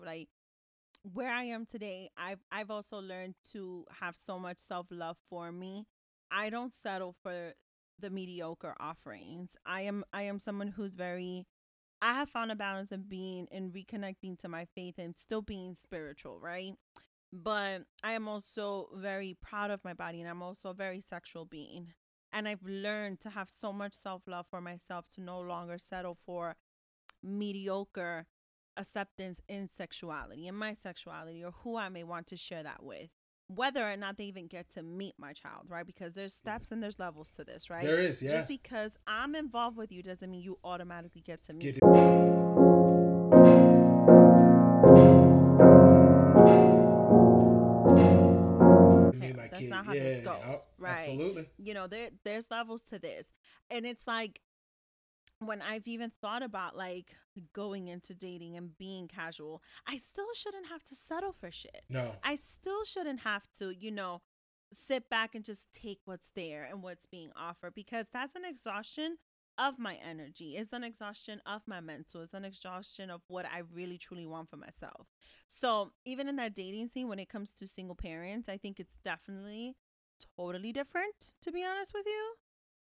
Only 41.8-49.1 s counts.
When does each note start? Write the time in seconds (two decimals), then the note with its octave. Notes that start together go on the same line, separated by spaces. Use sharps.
41.82 F3 G#3 C#4
42.57 F3 G#3 C#4
43.32 A#2 F3 C4 D#4
44.08 A#2 F3 C4 D#4
44.83 F#2 C#3 F3 C4 D#4
45.59 F#2 C#3 F3 C4 D#4
46.34 A#2 F3 G#3 D#4 F#4
47.10 A#2 F3 G#3 D#4 F#4
47.85 F#2 F3 A#3 C#4
48.60 F#2 F3 A#3 C#4